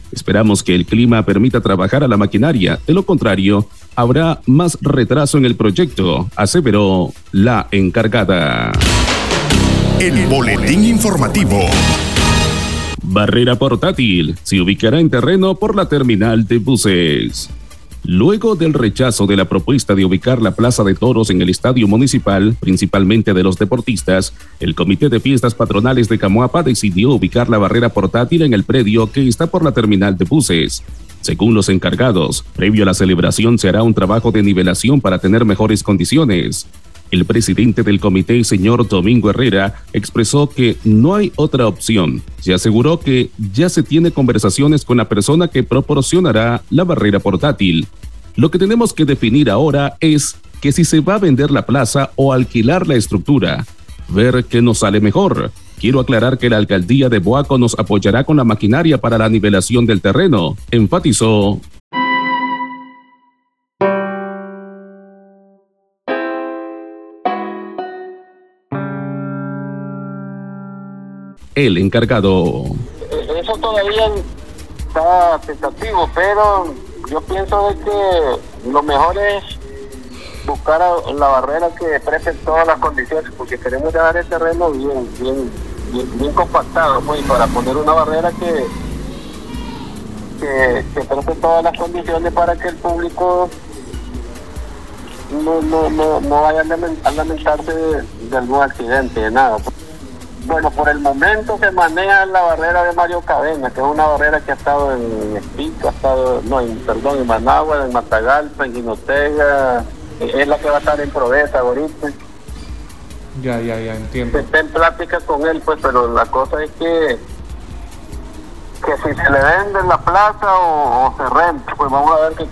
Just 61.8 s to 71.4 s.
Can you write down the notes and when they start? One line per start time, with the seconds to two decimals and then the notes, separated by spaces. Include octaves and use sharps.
61.93 C4 B5
63.81 G3 F#4
66.08 C4 E4 G4 G#4
67.25 G#3 E4 F#4 F#5
67.78 F#4
68.72 C#3 G3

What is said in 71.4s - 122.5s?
el encargado. Eso todavía tentativo, pero yo pienso de que lo mejor es buscar la barrera que preste todas las condiciones, porque queremos dejar el terreno bien, bien, bien, compactado, pues, para poner una barrera que que, que todas las condiciones para que el público no, no, no, no vaya a lamentarse de, algún accidente, de nada. Bueno, por el momento se maneja la barrera de Mario Cadena, que es una barrera que ha estado en Espico, ha estado, no, en, perdón, en Managua, en Matagalpa, en Guinotega, es la que va a estar en Proveza ahorita. Ya, ya, ya, entiendo. Está en plática con él, pues, pero la cosa es que que si se le vende la plaza o, se renta, pues vamos a ver qué,